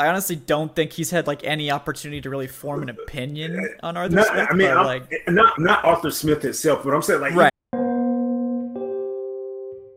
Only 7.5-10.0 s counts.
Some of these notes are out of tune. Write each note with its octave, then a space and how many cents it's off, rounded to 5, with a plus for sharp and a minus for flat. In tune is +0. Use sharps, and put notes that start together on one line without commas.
B3 -40 C5 +0
G4 +0 C5 +0